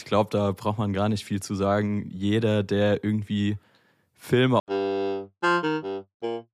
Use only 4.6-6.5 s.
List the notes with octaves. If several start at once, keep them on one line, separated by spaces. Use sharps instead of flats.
G2
F3
D#3
G2
A#2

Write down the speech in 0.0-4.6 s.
glaube, da braucht man gar nicht viel zu sagen. Jeder, der irgendwie Filme